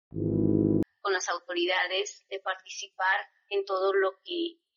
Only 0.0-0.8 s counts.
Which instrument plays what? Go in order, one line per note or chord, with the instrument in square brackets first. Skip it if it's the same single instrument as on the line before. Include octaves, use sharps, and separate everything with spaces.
[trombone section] G#1 G#2 E3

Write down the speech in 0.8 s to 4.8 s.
con las autoridades, de participar en todo lo que,